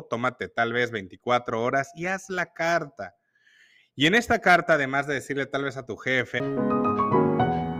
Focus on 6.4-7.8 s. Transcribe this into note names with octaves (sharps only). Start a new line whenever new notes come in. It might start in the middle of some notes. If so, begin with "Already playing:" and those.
Already playing: C#3 D#5
G#3 B3
D#6
G#2 D#6
C#6
D#3 F#3 A#3 C#4 B5
E2 F#5